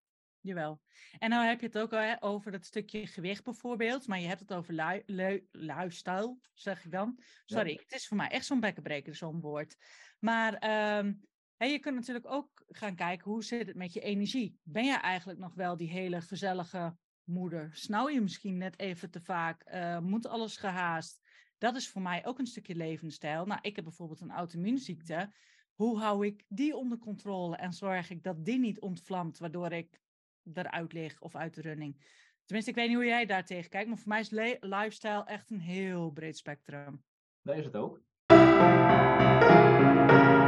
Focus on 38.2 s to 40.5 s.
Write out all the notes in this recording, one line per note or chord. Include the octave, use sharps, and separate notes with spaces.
C2 E4 G4
F3
C2
C2
A#4
E3 F4 G#4
C#3
C#3 G4 A#4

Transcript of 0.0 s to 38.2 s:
Jawel. En nou heb je het ook al hè, over dat stukje gewicht bijvoorbeeld, maar je hebt het over lui, lifestyle, zeg ik dan. Sorry, het is voor mij echt zo'n bekkenbreker, zo'n woord. Maar um, je kunt natuurlijk ook gaan kijken, hoe zit het met je energie? Ben je eigenlijk nog wel die hele gezellige moeder? Snauw je misschien net even te vaak? Uh, moet alles gehaast? Dat is voor mij ook een stukje levensstijl. Nou, ik heb bijvoorbeeld een auto-immuunziekte. Hoe hou ik die onder controle en zorg ik dat die niet ontvlamt, waardoor ik eruit lig of uit de running. Tenminste, ik weet niet hoe jij daar tegen kijkt, maar voor mij is lifestyle echt een heel breed spectrum. Dat is het ook.